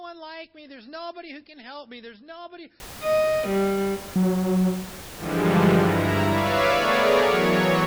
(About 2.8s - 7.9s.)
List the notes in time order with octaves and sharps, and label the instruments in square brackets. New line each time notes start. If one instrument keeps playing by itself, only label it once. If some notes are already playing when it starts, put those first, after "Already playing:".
[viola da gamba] D#5
G3
[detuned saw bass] F#3
[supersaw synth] G2 D3 E3 F3 G3 G#3
G2 E4 A#5
B4 C#5 D5 E5 F5
A3 B3 G#4 A#4 C#5 D5
E3 F#3 C#5